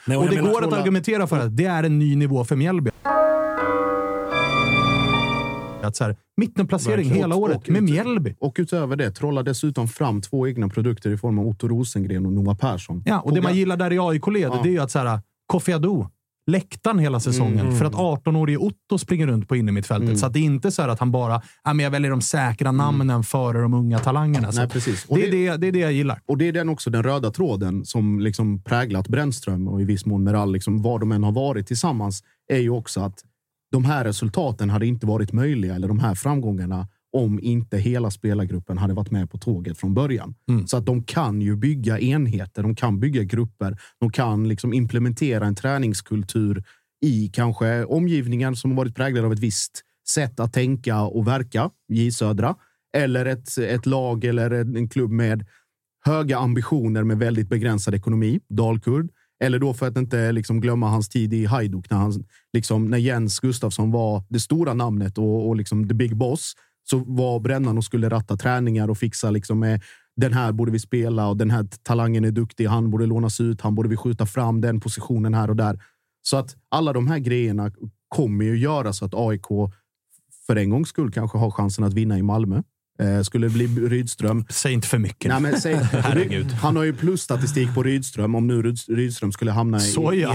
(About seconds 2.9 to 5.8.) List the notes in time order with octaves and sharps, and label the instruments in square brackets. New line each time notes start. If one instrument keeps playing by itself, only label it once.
[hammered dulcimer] C#4 D#4
G2 B4
[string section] A#1 C#3 D6 [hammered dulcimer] E4
[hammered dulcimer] A#5